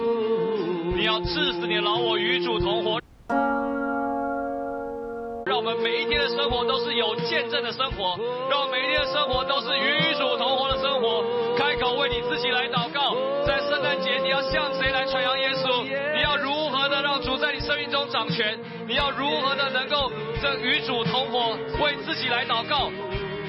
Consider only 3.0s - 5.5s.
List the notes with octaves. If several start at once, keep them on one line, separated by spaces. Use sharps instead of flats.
A#3 C#4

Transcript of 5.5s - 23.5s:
让我们每一天的生活都是有见证的生活，让我们每一天的生活都是与主同活的生活。开口为你自己来祷告，在圣诞节你要向谁来传扬耶稣？你要如何的让主在你生命中掌权？你要如何的能够这与主同活，为自己来祷告？